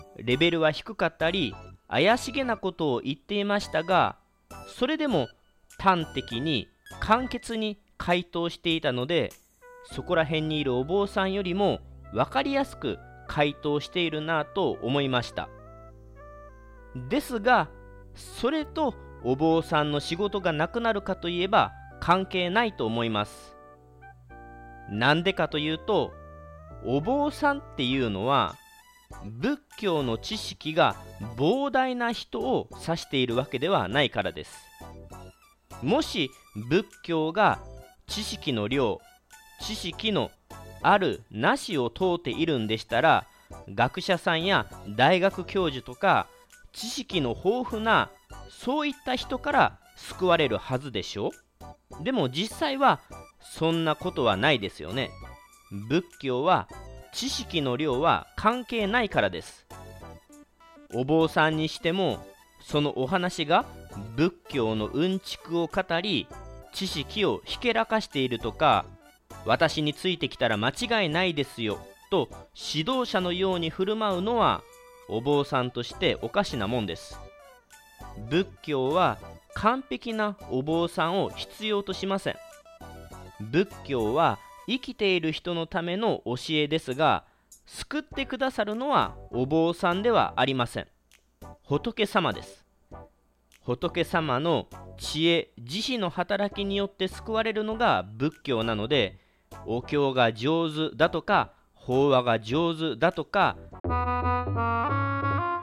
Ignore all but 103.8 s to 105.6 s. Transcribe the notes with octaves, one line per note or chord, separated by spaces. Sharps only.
F2
E2 B3
B3
F2 B3
G2
F#2 A#3
D4
G#2 C#4
G#2 C#4
G2
F4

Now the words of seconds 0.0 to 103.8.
レベルは低かったり怪しげなことを言っていましたがそれでも端的に簡潔に回答していたのでそこら辺にいるお坊さんよりも分かりやすく回答しているなと思いました。ですがそれとお坊さんの仕事がなくなるかといえば関係ないと思います。なんでかというとお坊さんっていうのは仏教の知識が膨大な人を指しているわけではないからです。もし仏教が知識の量知識のあるなしを問うているんでしたら学者さんや大学教授とか知識の豊富なそういった人から救われるはずでしょ？でも実際はそんなことはないですよね。仏教は知識の量は関係ないからです。お坊さんにしてもそのお話が仏教のうんちくを語り知識をひけらかしているとか私についてきたら間違いないですよと指導者のように振る舞うのはお坊さんとしておかしなもんです。仏教は完璧なお坊さんを必要としません。仏教は生きている人のための教えですが救ってくださるのはお坊さんではありません。仏様です。仏様の知恵慈悲の働きによって救われるのが仏教なのでお経が上手だとか法話が上手だとか